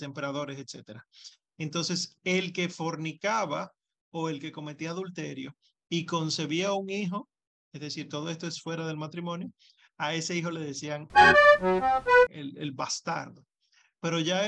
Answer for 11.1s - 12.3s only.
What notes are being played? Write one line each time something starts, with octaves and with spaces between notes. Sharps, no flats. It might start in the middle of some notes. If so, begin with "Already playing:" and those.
E2 F#4 G#5 G6
D5
F#3
C4
B4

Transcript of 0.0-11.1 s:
emperadores, etcétera. Entonces, el que fornicaba o el que cometía adulterio y concebía un hijo, es decir, todo esto es fuera del matrimonio, a ese hijo le decían